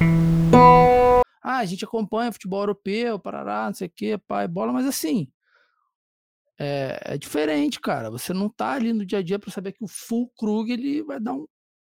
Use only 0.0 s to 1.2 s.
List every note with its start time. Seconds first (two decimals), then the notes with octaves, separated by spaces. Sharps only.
0.01 E3
0.53 B3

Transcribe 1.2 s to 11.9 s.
Ah, a gente acompanha futebol europeu, parará, não sei o quê, pai, bola, mas assim. é, é, diferente, cara. Você não tá ali no dia a dia para saber que o full Krug ele vai dar um